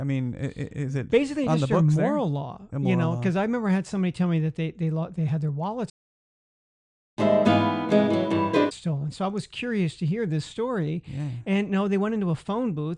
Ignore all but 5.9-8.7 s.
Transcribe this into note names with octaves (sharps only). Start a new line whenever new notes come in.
D#2 G3 G#3 C5 E5
G#2 E3 B3 B4 F5
C3 E3 G#3 B3
E3 F#3
G2 E3
D4 D#4 F#4 G#4 B4 C5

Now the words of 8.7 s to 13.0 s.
stolen, so I was curious to hear this story. Yeah. And no, they went into a phone booth.